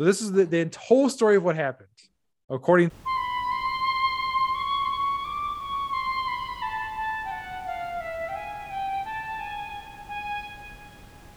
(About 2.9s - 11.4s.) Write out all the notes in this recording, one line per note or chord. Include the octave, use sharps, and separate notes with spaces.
C6
B5
C6
C#6
C6
C#6
C#6
D6
C#6
C6
B5
A5
A5
G5
F#5
F5
E5
G5
G#5
G5
A5
G#5
G#5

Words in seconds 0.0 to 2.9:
this is the, the whole story of what happened according